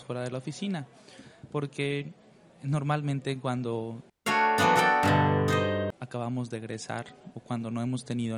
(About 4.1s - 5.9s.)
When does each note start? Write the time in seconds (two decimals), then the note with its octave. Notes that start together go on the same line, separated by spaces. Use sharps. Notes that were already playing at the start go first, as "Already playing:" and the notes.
4.26 A3 D4 F#4 C#5 F5
4.58 E3 F#3 A#3 B3 D4
4.76 B3 F#4 A4 D5 G5
5.03 G2 B2 D3
5.48 D#4 C5 D#5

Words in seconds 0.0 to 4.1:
fuera de la oficina, porque normalmente cuando